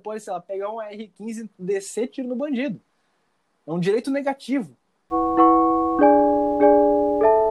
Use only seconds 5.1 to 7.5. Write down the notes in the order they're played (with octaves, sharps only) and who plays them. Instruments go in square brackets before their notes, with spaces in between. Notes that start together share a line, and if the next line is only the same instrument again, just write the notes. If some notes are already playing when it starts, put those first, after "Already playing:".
Already playing: [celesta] E4 B4 F#5 C#6
E4 B4 F#5 C#6
D4 G#4 D5 G#5
D4 G#4 D5 G#5
A4 E5 A5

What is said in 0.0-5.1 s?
pode, sei lá, pegar um R15 e descer tiro no bandido. É um direito negativo.